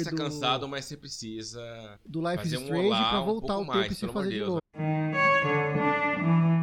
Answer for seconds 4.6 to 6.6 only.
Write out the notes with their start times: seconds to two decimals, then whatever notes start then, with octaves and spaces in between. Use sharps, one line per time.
4.76 D#3
5.15 C#5
5.46 D3
5.78 D4
6.20 E3